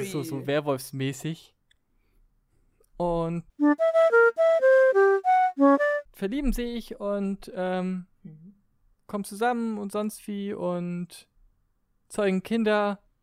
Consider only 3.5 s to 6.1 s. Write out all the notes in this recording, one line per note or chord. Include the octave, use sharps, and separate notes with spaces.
D4
E5
E5
A#4
E5
C5
G4
F#5
C#4
D5